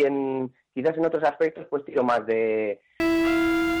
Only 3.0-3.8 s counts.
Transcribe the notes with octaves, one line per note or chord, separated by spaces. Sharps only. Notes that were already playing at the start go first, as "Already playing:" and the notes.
Already playing: E4 E5
F5